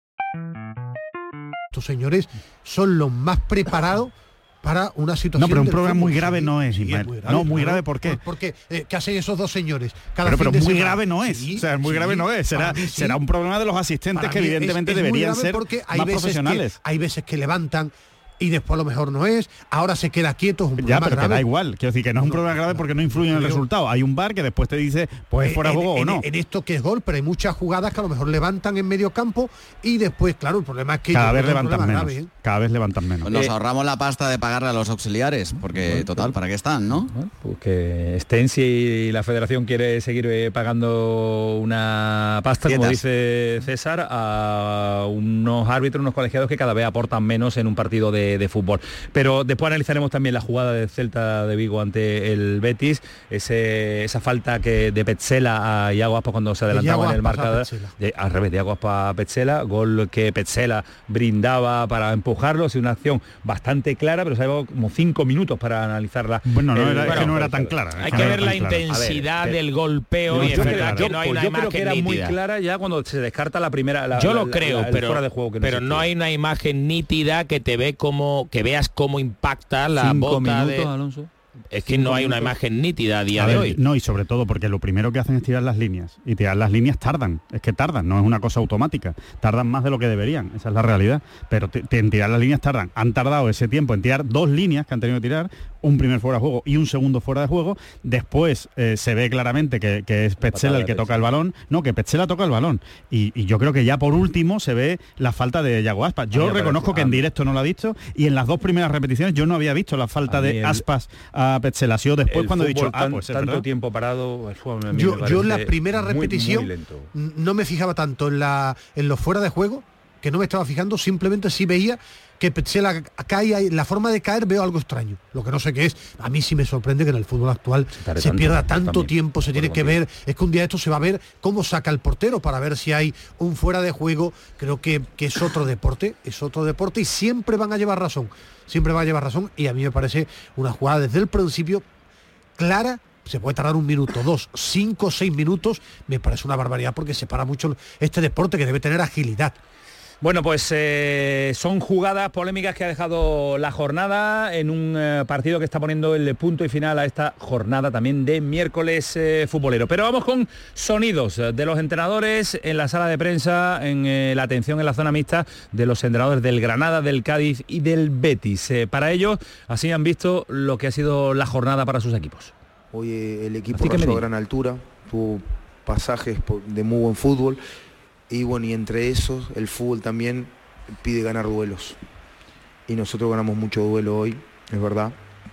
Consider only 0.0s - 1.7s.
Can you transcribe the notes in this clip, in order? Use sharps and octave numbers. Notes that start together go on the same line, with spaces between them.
G5
E3
A2
B2
D#5
F4
D3
F5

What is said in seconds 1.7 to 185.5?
Estos señores son los más preparados para una situación. No, pero un problema muy grave Sí, no es, Ismael. No, muy grave, ¿por qué? Por- Porque eh, ¿qué hacen esos dos señores? Cada Pero, muy semana? grave no es. Sí, o sea, muy sí, grave no es. Será, será un problema de los asistentes Para que es- evidentemente es muy deberían grave ser porque hay más veces profesionales. Que, hay veces que levantan y después a lo mejor no es. Ahora se queda quieto. Es un Ya, pero que grave. da igual. Quiero decir que no es un No, problema grave porque no influye en el creo- resultado. Hay un bar que después te dice, pues Eh, fuera en- juego o en- no. En esto que es gol, pero hay muchas jugadas que a lo mejor levantan en medio campo y después, claro, el problema es que Cada vez que levantan menos. grave, ¿eh? Cada vez levantan menos. Nos Eh, ahorramos la pasta de pagarle a los auxiliares, porque total, ¿para qué están, no? Bueno, pues que estén si la federación quiere seguir eh, pagando una pasta, como dice César, a unos árbitros, unos colegiados que cada vez aportan menos en un partido de, de fútbol. Pero después analizaremos también la jugada del Celta de Vigo ante el Betis, ese- esa falta que de Petzela a Iago Aspas cuando se adelantaba en el marcador. De- al revés, de Iago Aspas a Petzela, gol que Petzela brindaba para empujarlo, es una acción bastante clara, pero se ha llevado como cinco minutos para analizarla. Bueno, no El- era, es que bueno, no era tan clara. Hay que no ver la intensidad ver, del golpeo yo y es creo verdad que- que no hay una yo creo imagen que era muy clara ya cuando se descarta la primera la- Yo lo la- creo, la- pero, fuera de juego que pero no hay una imagen nítida que te ve como que veas cómo impacta la Cinco bota minutos, de. Alonso. Es que no hay una imagen nítida a día A de hoy. No, y sobre todo porque lo primero que hacen es tirar las líneas. Y tirar las líneas tardan. Es que tardan, no es una cosa automática. Tardan más de lo que deberían, esa es la realidad. Pero en tirar las líneas tardan. Han tardado ese tiempo en tirar dos líneas que han tenido que tirar, un primer fuera de juego y un segundo fuera de juego. Después eh, se ve claramente que, que es Petzela el que toca el balón. No, que Petzela toca el balón. Y, y yo creo que ya por último se ve la falta de Yago Aspas. Yo reconozco parece- que en directo no lo ha visto y en las dos primeras repeticiones yo no había visto la falta de el- Aspas a Petzela. Ha sido después El cuando he dicho, ah, pues es tanto verdad. tiempo parado el fútbol a mí Yo, me yo en la primera muy, repetición muy n- no me fijaba tanto en la en los fuera de juego que no me estaba fijando, simplemente sí veía que Petzela cae ahí, la forma de caer veo algo extraño. Lo que no sé qué es, a mí sí me sorprende que en el fútbol actual se pierda tanto también, tiempo, se tiene que ver, es que un día esto se va a ver cómo saca el portero para ver si hay un fuera de juego, creo que, que es otro deporte, es otro deporte y siempre van a llevar razón, siempre van a llevar razón y a mí me parece una jugada desde el principio clara, se puede tardar un minuto, dos, cinco, seis minutos, me parece una barbaridad porque separa mucho este deporte que debe tener agilidad. Bueno, pues eh, son jugadas polémicas que ha dejado la jornada en un eh, partido que está poniendo el punto y final a esta jornada también de miércoles eh, futbolero. Pero vamos con sonidos de los entrenadores en la sala de prensa, en la atención en la zona mixta de los entrenadores del Granada, del Cádiz y del Betis. Para ellos, así han visto lo que ha sido la jornada para sus equipos. Hoy el equipo rayó a gran altura, tuvo pasajes de muy buen fútbol y bueno, y entre esos el fútbol también pide ganar duelos. Y nosotros ganamos mucho duelo hoy, es verdad.